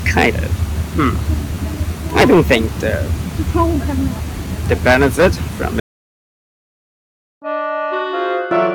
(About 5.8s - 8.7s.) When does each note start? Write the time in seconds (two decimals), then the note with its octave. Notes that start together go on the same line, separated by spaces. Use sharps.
7.44 D4 D#5
7.92 F#4
8.13 F4 G#4 C5
8.51 E3 F#3 F4 A4 D5 E5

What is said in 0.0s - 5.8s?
kind of, hmm, I don't think the the benefit from